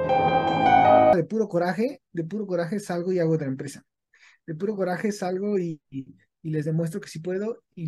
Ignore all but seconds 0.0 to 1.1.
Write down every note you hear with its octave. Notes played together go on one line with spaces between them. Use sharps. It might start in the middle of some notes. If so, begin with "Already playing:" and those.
Already playing: E1 C5
G5
E2
G5
A1 G5
F#5
A1
D#5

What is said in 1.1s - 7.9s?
de puro coraje, de puro coraje salgo y hago otra empresa. De puro coraje salgo y, y, les demuestro que sí puedo y